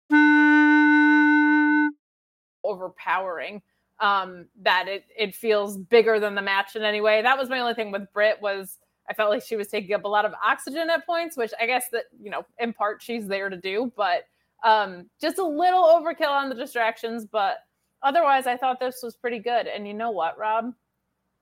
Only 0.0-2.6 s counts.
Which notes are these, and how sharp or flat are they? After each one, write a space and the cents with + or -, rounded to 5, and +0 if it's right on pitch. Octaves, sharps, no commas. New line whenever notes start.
D4 +35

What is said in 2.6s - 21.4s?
overpowering. um, that it it feels bigger than the match in any way. That was my only thing with Britt was I felt like she was taking up a lot of oxygen at points, which I guess that you know in part she's there to do, but um, just a little overkill on the distractions. But otherwise, I thought this was pretty good. And you know what, Rob?